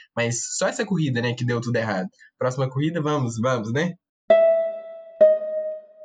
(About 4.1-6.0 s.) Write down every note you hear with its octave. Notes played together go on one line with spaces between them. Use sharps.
E5
D#5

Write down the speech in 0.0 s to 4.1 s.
Mas só essa corrida, né, que deu tudo errado. Próxima corrida, vamos, vamos, né?